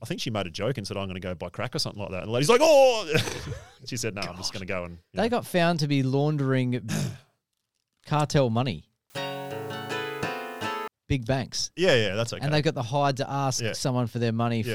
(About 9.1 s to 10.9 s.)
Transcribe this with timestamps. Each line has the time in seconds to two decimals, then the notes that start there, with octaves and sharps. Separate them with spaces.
9.15 C#3 F#3 C#5 A#5
9.51 A2
9.70 A3 F#5
9.90 E4 G#4 A4 B4
10.23 B3 C4 F4 F#4 C5
10.61 A3 E4 G#4 A4 C#5